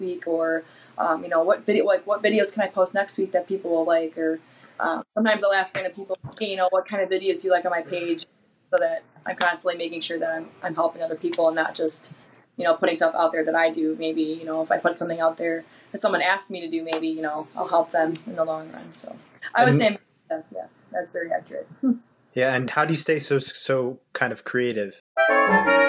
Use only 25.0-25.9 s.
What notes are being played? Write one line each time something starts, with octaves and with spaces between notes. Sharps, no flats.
E5 G5
C4 D#4 A4 C#5
C#2 G#2 F#3 G3 F4 A5
C#4 D#4 A#4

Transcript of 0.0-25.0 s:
week or um, you know what video like what videos can I post next week that people will like or um, sometimes I'll ask random people, hey, you know, what kind of videos do you like on my page, so that I'm constantly making sure that I'm I'm helping other people and not just you know putting stuff out there that I do. Maybe you know if I put something out there that someone asks me to do, maybe you know I'll help them in the long run. So I would say yes, yes, that's very accurate. yeah, and how do you stay so so kind of creative?